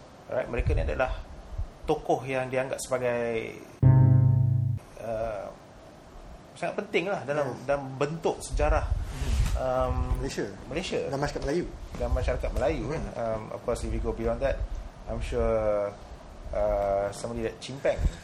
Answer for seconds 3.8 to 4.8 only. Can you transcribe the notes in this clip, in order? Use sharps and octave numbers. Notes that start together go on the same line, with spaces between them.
B1 G#2 C3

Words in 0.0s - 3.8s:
Right mereka ni adalah tokoh yang dianggap sebagai